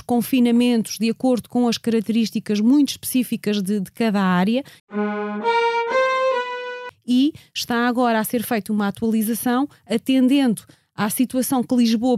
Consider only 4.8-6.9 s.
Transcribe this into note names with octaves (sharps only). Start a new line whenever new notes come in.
G#3
A#4
C5
B4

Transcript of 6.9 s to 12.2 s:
e está agora a ser feita uma atualização atendendo à situação que Lisboa